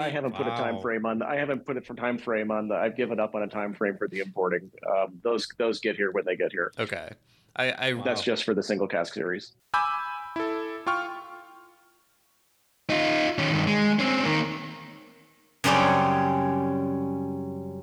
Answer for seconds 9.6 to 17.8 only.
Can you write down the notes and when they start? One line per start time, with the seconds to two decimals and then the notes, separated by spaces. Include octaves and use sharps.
9.74 G#5 B5 D6 E6 G6
10.36 E4 A4
10.87 F4 G5 C#6 F6
12.90 D#4 F4
13.38 D#3 C#4
13.52 G2 D#3
13.67 G#3
13.99 C4 C#4
14.25 D#3 A#3
15.64 F#2 C#3 G3 C4 C#4 D5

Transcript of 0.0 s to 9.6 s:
I haven't put wow. a time frame on. I haven't put it for time frame on the. I've given up on a time frame for the importing. Um, those those get here when they get here. Okay. I, I that's just for the single cask series.